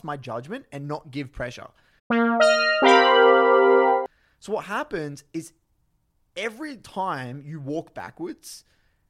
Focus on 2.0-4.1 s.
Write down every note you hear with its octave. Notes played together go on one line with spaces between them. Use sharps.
A#3
D#5 F6
C4 G4 A#4 F5 B5